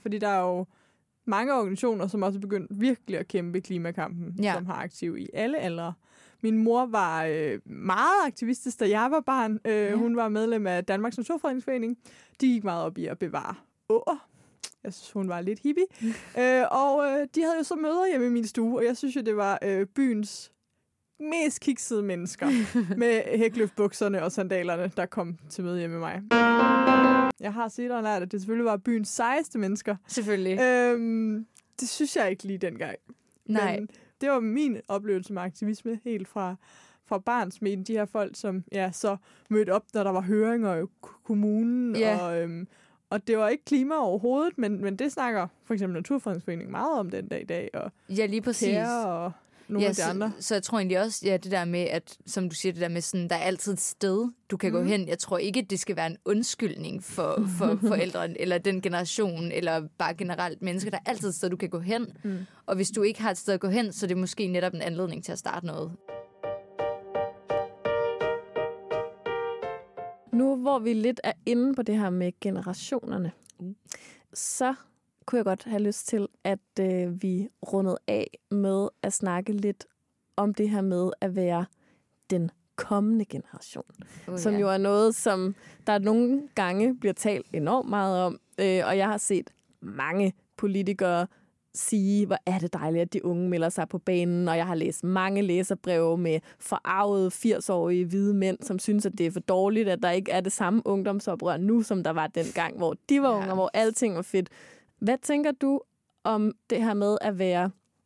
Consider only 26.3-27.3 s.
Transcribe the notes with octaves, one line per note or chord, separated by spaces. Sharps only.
A#3
C4
C4
B3
C4